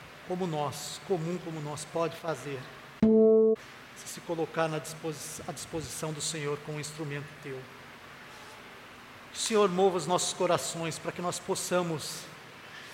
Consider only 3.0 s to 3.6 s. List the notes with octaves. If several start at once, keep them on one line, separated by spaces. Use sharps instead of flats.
A3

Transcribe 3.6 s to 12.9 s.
Se se colocar na disposição, à disposição do Senhor com um instrumento teu. Que o Senhor mova os nossos corações para que nós possamos